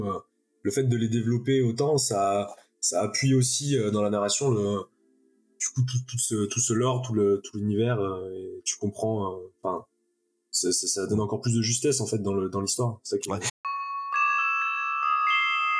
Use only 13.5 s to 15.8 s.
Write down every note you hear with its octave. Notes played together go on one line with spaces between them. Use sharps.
C#6
D6 G#6 E7
E6
G#6
D#6
C7 E7 G7